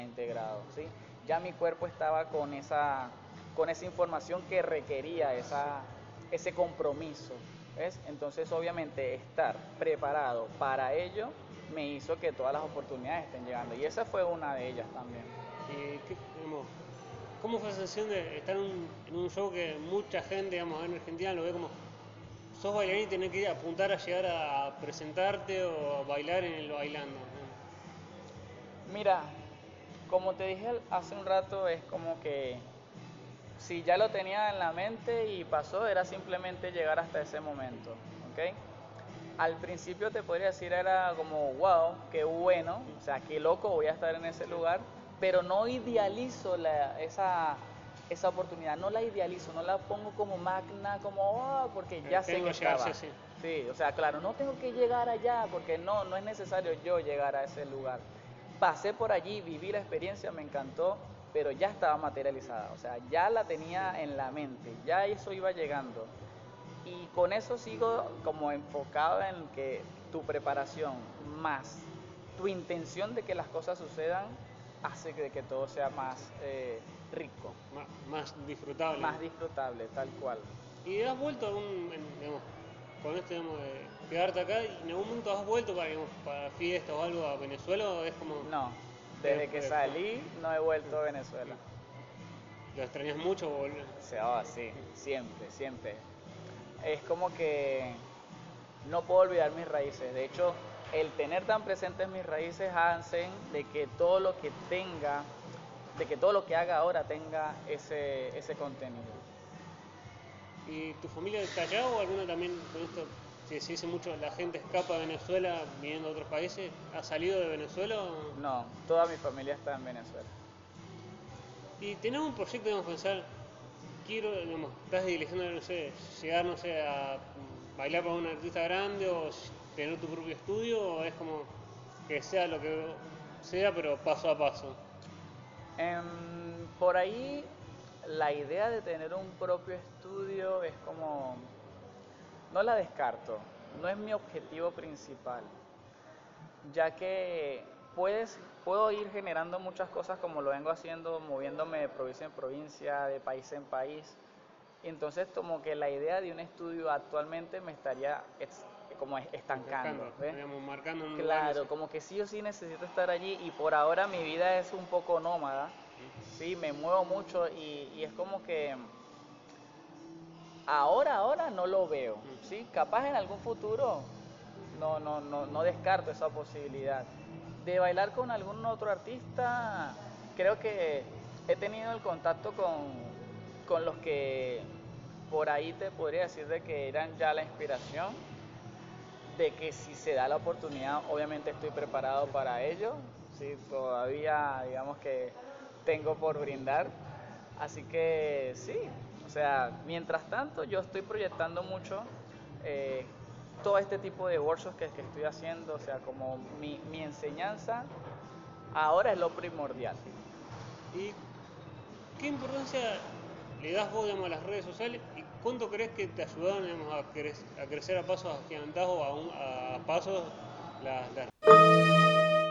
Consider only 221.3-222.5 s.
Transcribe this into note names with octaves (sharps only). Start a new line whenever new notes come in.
E3 A4 D#5 D#6